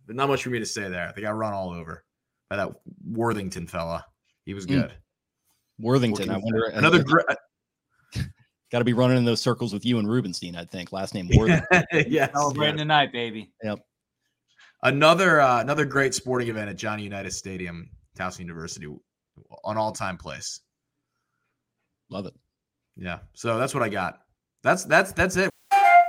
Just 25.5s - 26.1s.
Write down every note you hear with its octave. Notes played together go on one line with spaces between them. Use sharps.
G5
F5